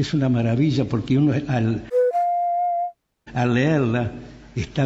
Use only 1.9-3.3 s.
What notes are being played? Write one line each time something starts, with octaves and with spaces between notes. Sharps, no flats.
B4
F5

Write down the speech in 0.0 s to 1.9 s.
es una maravilla porque uno al,